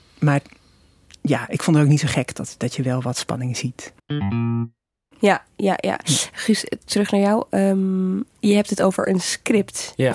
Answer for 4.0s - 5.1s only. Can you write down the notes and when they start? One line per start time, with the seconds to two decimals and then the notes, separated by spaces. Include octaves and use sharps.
4.10 D3
4.21 G2
4.32 A#2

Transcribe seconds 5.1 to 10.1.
Ja, ja, ja. Guus, terug naar jou. Ehm, je hebt het over een script Ja.